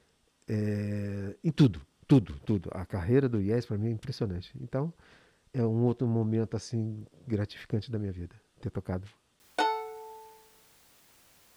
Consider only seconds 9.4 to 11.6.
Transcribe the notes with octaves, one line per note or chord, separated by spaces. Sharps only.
A4 F#5